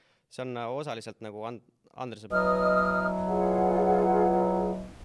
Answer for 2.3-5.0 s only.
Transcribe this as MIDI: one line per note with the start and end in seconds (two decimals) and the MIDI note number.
2.31 4.86 47
2.31 4.86 52
2.31 4.86 54
2.31 3.07 75
2.31 3.07 87
2.31 3.07 89
3.28 4.70 65
3.28 4.70 68
3.28 4.70 78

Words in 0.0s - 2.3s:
see on osaliselt nagu And-, Andrese